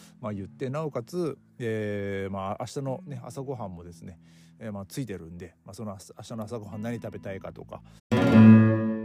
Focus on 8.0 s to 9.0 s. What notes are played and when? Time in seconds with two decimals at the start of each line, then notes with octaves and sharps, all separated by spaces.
8.12 B2
8.17 F#2
8.22 D#3
8.27 F3
8.32 A2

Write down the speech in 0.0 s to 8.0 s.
まあ、言ってなおかつ、えーまあ、明日の、ね、朝ごはんもですね、えー、まあついてるんで、まあ、その明日の朝ごはん何食べたいかとか、